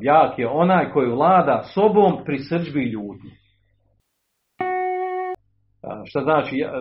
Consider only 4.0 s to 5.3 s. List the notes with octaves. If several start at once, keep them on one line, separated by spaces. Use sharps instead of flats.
F#4